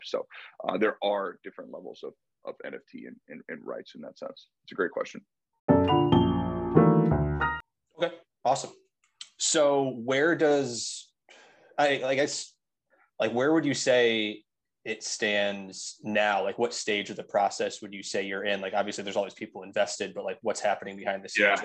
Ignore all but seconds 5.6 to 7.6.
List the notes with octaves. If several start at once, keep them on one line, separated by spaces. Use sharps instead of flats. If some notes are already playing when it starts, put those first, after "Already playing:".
F#2 A4 D5
A#2 D3 F#5 B5 F7
A#1 F#2 A5 G7
D#3 E3 F#3 A3 A#3 D4
D2
A#5 D#6 F6 A#6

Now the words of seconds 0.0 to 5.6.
So uh, there are different levels of of NFT and, and, and rights in that sense. It's a great question.